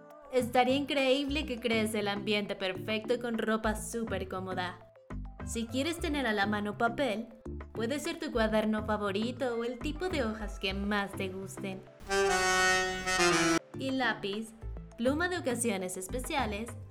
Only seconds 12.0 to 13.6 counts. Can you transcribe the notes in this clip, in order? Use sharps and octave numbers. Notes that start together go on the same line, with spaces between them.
G3 G4
G4
F#3 F#4
F#3 F#4
F3 F4
E3 E4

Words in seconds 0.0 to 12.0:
estaría increíble que crees el ambiente perfecto con ropa súper cómoda. Si quieres tener a la mano papel, puede ser tu cuaderno favorito o el tipo de hojas que más te gusten,